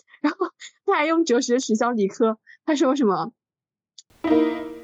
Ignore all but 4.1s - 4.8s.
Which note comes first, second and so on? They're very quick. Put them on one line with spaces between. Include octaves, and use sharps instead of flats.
E4 D#4 A#3